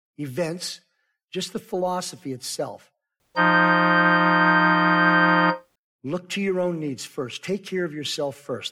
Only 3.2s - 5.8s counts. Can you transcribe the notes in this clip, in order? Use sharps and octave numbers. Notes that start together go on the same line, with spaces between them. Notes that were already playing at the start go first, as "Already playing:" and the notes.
F3 D#4 G6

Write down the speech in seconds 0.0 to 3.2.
events, just the philosophy itself.